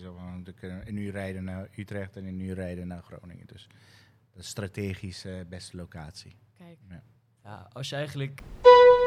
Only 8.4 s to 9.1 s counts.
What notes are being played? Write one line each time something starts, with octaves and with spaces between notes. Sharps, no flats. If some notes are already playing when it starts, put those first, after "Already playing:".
B4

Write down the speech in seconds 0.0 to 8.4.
van, We kunnen een uur rijden naar Utrecht en een uur rijden naar Groningen. Dus dat is strategisch eh beste locatie. Kijk. Ja, als je eigenlijk